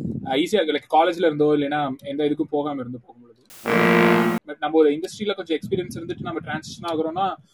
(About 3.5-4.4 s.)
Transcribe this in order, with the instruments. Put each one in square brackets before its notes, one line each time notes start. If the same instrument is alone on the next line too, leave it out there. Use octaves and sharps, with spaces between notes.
[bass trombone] G#1 [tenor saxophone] A#2 [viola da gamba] F3 A3 A#3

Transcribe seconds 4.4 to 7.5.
பட் நம்ம ஒரு இண்டஸ்ட்ரியில கொஞ்சம் எக்ஸ்பீரியன்ஸ் இருந்துட்டு நம்ம டிரான்சிஷன் ஆகுறோம்னா